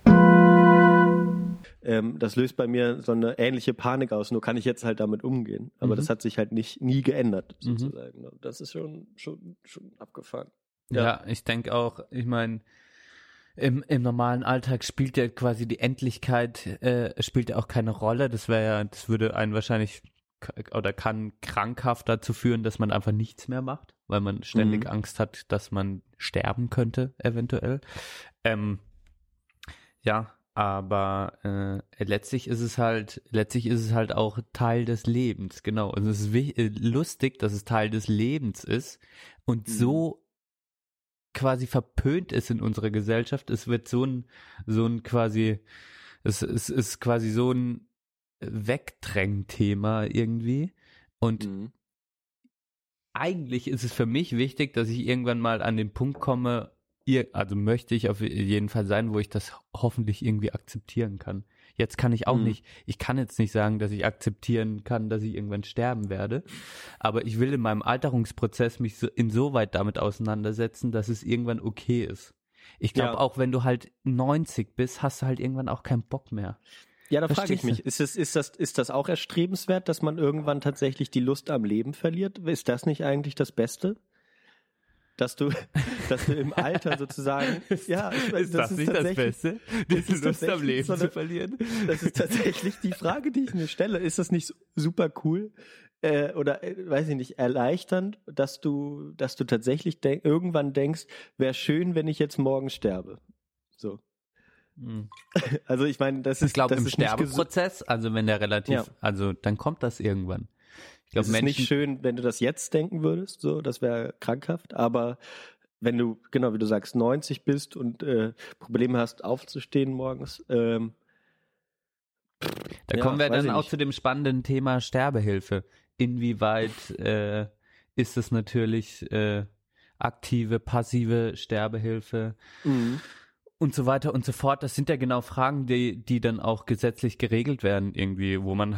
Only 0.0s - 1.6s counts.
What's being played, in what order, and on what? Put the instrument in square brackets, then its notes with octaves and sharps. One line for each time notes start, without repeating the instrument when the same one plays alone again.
[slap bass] F3 G#3 A#3 [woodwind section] F4 B4